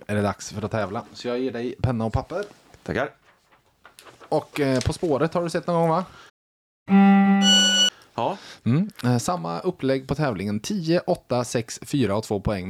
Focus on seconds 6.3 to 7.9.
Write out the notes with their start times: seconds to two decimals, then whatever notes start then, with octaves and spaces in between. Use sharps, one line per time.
6.89 G3
7.43 F#6